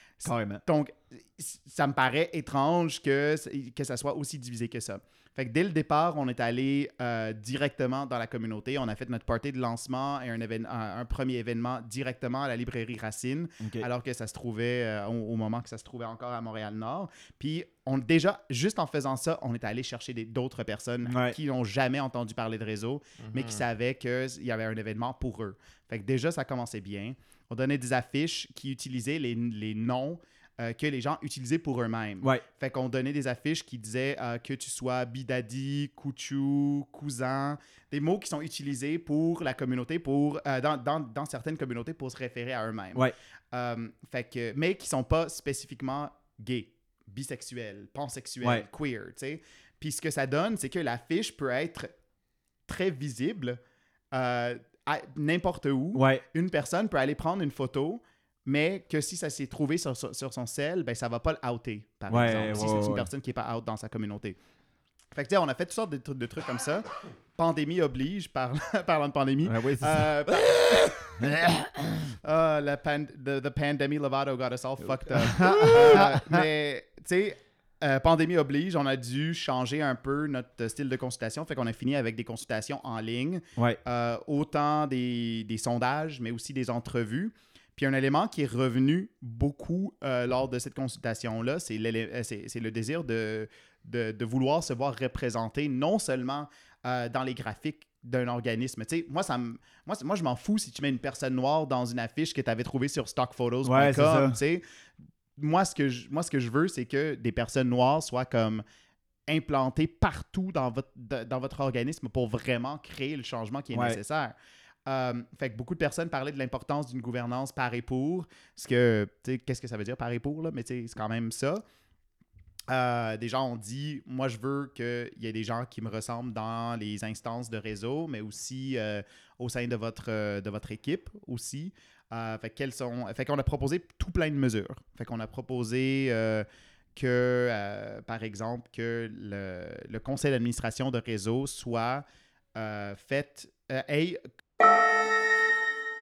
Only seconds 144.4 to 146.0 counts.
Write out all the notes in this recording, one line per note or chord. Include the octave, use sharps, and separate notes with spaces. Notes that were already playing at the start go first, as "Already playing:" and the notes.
A4 F5 E6 A#6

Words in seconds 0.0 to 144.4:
Carrément. Donc, ça me paraît étrange que, que ça soit aussi divisé que ça. Fait que dès le départ, on est allé euh, directement dans la communauté. On a fait notre party de lancement et un, évén- un, un premier événement directement à la librairie Racine, alors que ça se trouvait euh, au, au moment que ça se trouvait encore à Montréal-Nord. Puis on, déjà, juste en faisant ça, on est allé chercher d'autres personnes Ouais. qui n'ont jamais entendu parler de réseau, mais qui savaient qu'il y avait un événement pour eux. Fait que déjà, ça commençait bien. On donnait des affiches qui utilisaient les, les noms euh, que les gens utilisaient pour eux-mêmes. Ouais. Fait qu'on donnait des affiches qui disaient euh, que tu sois bidadi, couchou, cousin, des mots qui sont utilisés pour la communauté, pour euh, dans, dans- dans certaines communautés pour se référer à eux-mêmes. Ouais. Fait que, mais qui sont pas spécifiquement gays, bisexuels, pansexuels, Ouais. queer, tu sais. Puis ce que ça donne, c'est que l'affiche peut être très visible n'importe où. Ouais. Une personne peut aller prendre une photo, mais que si ça s'est trouvé sur, sur- sur son cell, ben ça va pas le outer, par Ouais, exemple, si c'est une personne qui est pas out dans sa communauté. Fait que, tu sais, on a fait toutes sortes de, trucs- de trucs comme ça. Pandémie oblige, par- parlant de pandémie. Ça. Euh, Ah, la pan- the, the pandemic Lovato got us all fucked up. Euh, mais, tu sais, euh, pandémie oblige, on a dû changer un peu notre style de consultation. Fait qu'on a fini avec des consultations en ligne, Ouais. euh, autant des, des sondages, mais aussi des entrevues. Puis un élément qui est revenu beaucoup euh, lors de cette consultation-là, c'est le désir de, de, de vouloir se voir représenté non seulement dans les graphiques d'un organisme. Tu sais, moi, ça moi, je m'en fous si tu mets une personne noire dans une affiche que tu avais trouvée sur stockphotos.com. Ouais, moi, ce que je, moi, ce que je veux, c'est que des personnes noires soient comme implantées partout dans votre, dans votre organisme pour vraiment créer le changement qui est Ouais. nécessaire. Euh, fait que beaucoup de personnes parlaient de l'importance d'une gouvernance par et pour. Ce que, qu'est-ce que ça veut dire par et pour, là? Mais c'est quand même ça. Euh, des gens ont dit, moi je veux qu'il y ait des gens qui me ressemblent dans les instances de réseau, mais aussi euh, au sein de votre, euh, de votre équipe aussi. Euh, fait sont, fait qu'on a proposé tout plein de mesures. Fait qu'on a proposé que, par exemple, que le, le conseil d'administration de réseau soit fait, ait